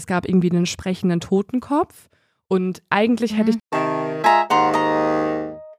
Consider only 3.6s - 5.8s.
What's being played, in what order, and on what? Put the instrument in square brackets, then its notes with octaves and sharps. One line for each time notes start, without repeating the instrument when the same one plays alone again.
[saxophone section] C3 D#3 [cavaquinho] A5
[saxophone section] G#3 F4 E5 [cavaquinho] G#5 A#5
[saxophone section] D#2 G#2 D#3 [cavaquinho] F#5 A#5 C6
[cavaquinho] D#5 A#5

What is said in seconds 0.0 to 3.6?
Es gab irgendwie einen sprechenden Totenkopf. Und eigentlich mhm. hätte ich mhm.